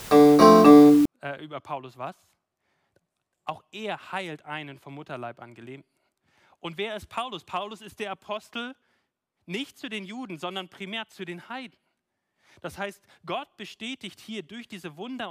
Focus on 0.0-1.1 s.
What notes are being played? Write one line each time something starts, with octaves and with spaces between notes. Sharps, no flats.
D3 D4
F3 A3 C4
D3 D4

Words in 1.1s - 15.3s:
äh, über Paulus was. Auch er heilt einen vom Mutterleib angelähmten. Und wer ist Paulus? Paulus ist der Apostel nicht zu den Juden, sondern primär zu den Heiden. Das heißt, Gott bestätigt hier durch diese Wunder